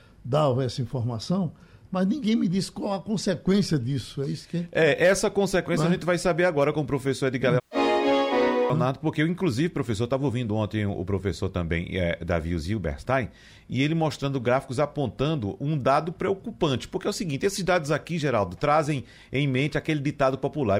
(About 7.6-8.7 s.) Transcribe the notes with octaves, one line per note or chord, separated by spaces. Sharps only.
A#3 C#4 F4 G#4 D#5
C#4 G#4 C#5
B3 D#4 F#4 B4